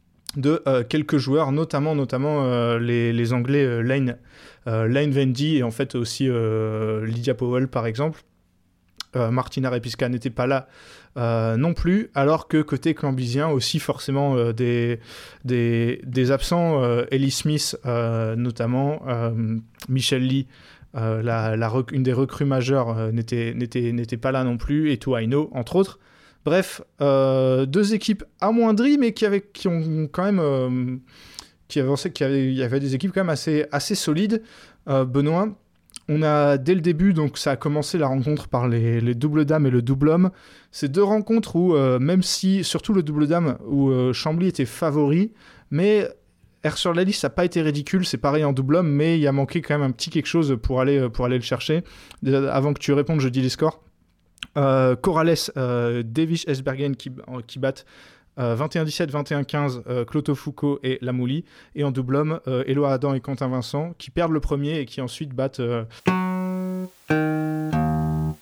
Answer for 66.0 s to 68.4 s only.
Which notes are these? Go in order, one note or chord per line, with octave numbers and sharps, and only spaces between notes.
F#3
D#3
D#2